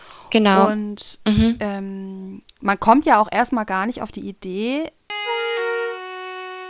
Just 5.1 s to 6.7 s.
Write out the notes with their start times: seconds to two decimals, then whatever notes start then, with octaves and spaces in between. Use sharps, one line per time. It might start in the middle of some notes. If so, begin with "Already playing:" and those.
Already playing: G#4
5.27 A#4
5.57 F#4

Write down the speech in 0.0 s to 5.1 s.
Genau. Und mhm. ähm, man kommt ja auch erstmal gar nicht auf die Idee,